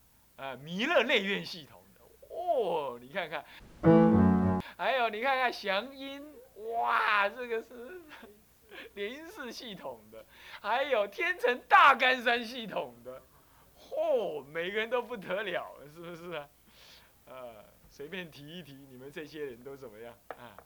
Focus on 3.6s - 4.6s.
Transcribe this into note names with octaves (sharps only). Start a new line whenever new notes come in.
E3 A3
F#2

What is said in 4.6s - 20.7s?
还有你看看祥音，哇，这个是莲寺系统的，还有天成大干山系统的，嚯，每个人都不得了，是不是啊？呃，随便提一提，你们这些人都怎么样啊？